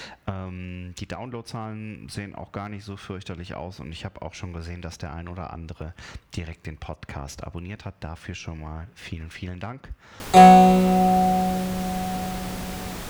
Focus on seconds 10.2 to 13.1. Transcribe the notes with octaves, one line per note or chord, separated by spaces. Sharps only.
F#3 B3